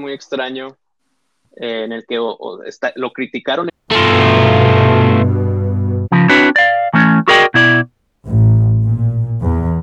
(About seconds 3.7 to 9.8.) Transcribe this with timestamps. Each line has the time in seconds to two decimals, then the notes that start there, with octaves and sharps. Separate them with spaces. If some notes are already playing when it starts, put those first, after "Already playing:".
3.91 G2 B2 A3 F4
6.12 C#3 F3
6.29 C4 D4 E4 F#4 B4 C#5
6.56 D5 F5
6.94 E3 A3 C#4
7.28 F#4 G#4 A#4 D5 D#5 G5
7.54 B2 E4 D5
8.25 A1
8.82 A#2
9.41 E2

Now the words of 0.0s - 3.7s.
muy extraño eh, en el que lo criticaron